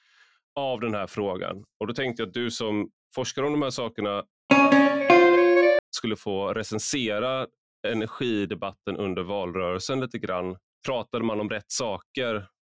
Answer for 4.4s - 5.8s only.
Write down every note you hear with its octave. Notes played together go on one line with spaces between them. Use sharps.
C#4
D#5
C#4 D5
C#5
F4 C5
C5
C#5
C#5
D5